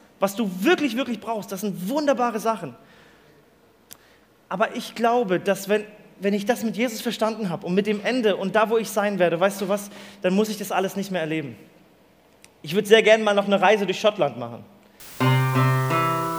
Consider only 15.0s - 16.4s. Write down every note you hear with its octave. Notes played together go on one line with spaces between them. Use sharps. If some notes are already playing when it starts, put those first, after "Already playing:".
C3
C3
E3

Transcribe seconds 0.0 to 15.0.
was du wirklich, wirklich brauchst. Das sind wunderbare Sachen. Aber ich glaube, dass wenn, wenn ich das mit Jesus verstanden habe und mit dem Ende und da, wo ich sein werde, weißt du was, dann muss ich das alles nicht mehr erleben. Ich würde sehr gerne mal noch eine Reise durch Schottland machen.